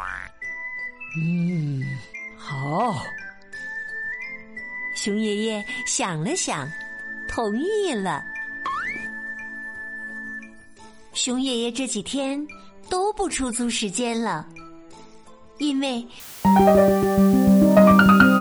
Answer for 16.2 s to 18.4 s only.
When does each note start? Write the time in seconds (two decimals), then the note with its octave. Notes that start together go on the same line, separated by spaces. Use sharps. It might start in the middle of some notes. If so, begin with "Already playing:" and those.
16.45 G3 A#5
16.56 G4 G5
16.67 D#5
16.75 G4 D5
16.88 G4
17.03 G4
17.17 G3
17.33 C4
17.47 G3
17.62 D#4
17.77 G3 D#5
17.87 G3 D6
17.99 F6
18.06 G3 D#6
18.20 C4 F6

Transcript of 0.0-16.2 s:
嗯，好。熊爷爷想了想。同意了。熊爷爷这几天都不出租时间了，因为